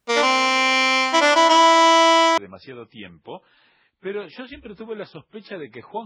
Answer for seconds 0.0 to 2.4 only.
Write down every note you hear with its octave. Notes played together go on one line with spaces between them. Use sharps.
A#3
D4
C4
E4
D4
E4
E4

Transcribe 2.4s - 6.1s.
demasiado tiempo, pero yo siempre tuve la sospecha de que Juan